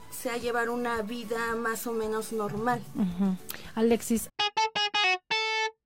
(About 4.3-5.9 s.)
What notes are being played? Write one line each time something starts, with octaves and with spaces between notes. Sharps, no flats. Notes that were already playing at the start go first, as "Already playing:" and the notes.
G#4
A4
G#4
G#4
F#4
A4